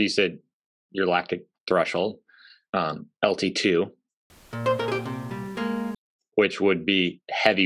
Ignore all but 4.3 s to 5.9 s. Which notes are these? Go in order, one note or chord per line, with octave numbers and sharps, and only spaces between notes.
A#2
C5
A#2 A#4
G#4
G4
C3
G3
G#3 A#3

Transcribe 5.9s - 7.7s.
which would be heavy